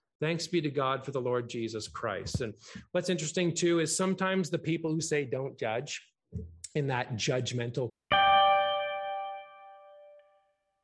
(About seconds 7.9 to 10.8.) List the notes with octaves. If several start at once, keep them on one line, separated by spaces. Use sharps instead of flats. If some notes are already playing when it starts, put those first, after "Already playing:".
D5 G5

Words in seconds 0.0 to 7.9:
Thanks be to God for the Lord Jesus Christ. And what's interesting too is sometimes the people who say don't judge, in that judgmental